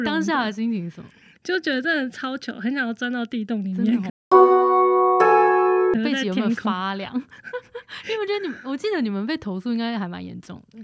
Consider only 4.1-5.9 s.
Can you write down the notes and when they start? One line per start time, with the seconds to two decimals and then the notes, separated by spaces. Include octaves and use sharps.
4.31 B3 F#4
5.20 A4 G#5